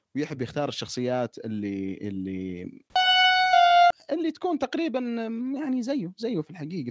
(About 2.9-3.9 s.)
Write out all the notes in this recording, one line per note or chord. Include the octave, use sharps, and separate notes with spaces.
F#5
F#5
F5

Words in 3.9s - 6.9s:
اللي تكون تقريبا يعني زيه زيه في الحقيقة.